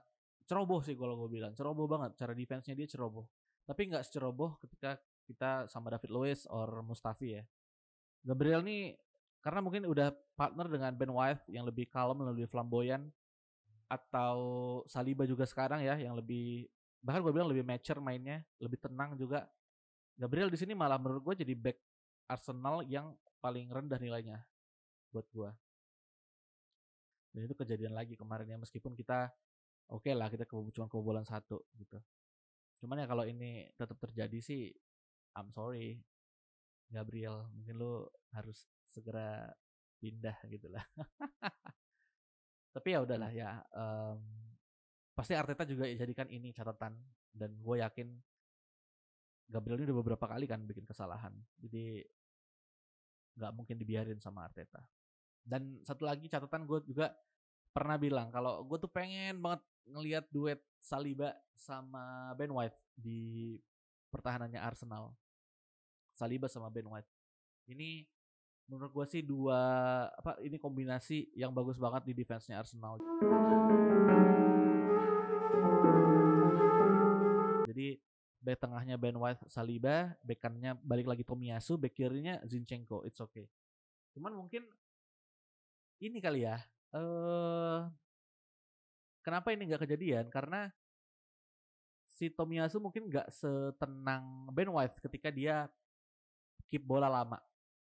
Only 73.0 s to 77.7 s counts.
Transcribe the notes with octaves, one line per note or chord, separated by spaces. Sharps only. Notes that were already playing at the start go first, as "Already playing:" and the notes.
Already playing: E4
G#3
A3
A3
G#3
G3
F#3 D#4
D#4
G#4
A4
G#4
A4
G#4
A4
F#3 G#4
F3 A4
G#4
E3 A4
G#4
D#3 A4
G#4
A4
G#4
F3
A4
G#4
A4
G3 G#4
A4
G#4
G#4
A4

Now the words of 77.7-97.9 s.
Jadi back tengahnya Ben White Saliba back kanannya balik lagi Tomiyasu back kirinya Zinchenko. It's okay. Cuman mungkin ini kali ya kenapa ini nggak kejadian? Karena si Tomiyasu mungkin nggak setenang Ben White ketika dia keep bola lama.